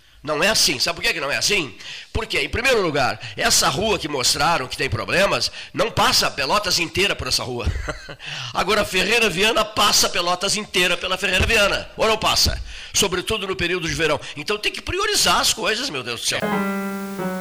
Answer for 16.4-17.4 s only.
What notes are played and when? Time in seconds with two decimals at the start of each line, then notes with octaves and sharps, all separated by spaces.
16.42 G#3
16.52 G3
17.19 F#3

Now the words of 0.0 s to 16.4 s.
Não é assim. Sabe por que não é assim? Porque, em primeiro lugar, essa rua que mostraram que tem problemas, não passa Pelotas inteira por essa rua. Agora, Ferreira Viana passa Pelotas inteira pela Ferreira Viana. Ou não passa? Sobretudo no período de verão. Então tem que priorizar as coisas, meu Deus do céu.